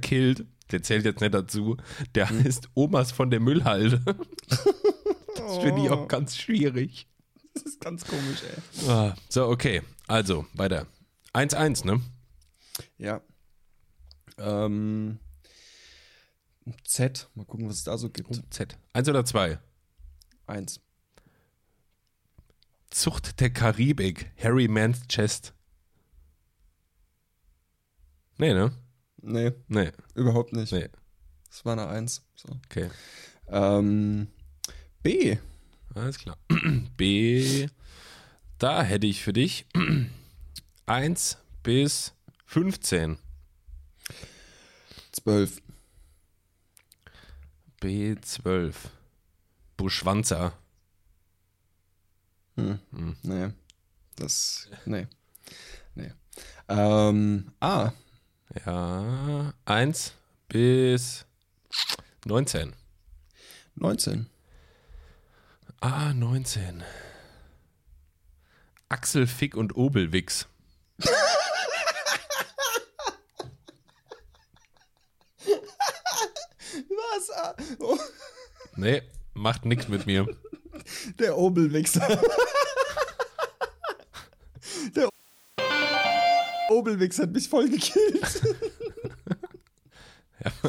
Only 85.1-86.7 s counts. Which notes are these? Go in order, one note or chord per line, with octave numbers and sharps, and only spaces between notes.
C5
D4
D5
G5
F5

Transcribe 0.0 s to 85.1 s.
killt. Der zählt jetzt nicht dazu. Der Hm. heißt Omas von der Müllhalde. Das finde ich auch ganz schwierig. Das ist ganz komisch, ey. Ah, So, okay. Also, weiter. 1-1, ne? Ja. Ähm, Z. Mal gucken, was es da so gibt. Z. Eins oder zwei? Eins. Zucht der Karibik. Harry Man's Chest. Nee, ne? Nee, Nee, überhaupt nicht. nee. Das war eine Eins. So. Okay. Ähm, B. Alles klar. B. Da hätte ich für dich 1 bis 15. 12. B12. Buschwanzer. Nee. Das. Nee. Nee. Ähm, A. Ja. 1 bis 19. 19. Ah, 19. Axel Fick und Obelwix. Was? Oh, Nee, macht nichts mit mir. der Obelwichser. der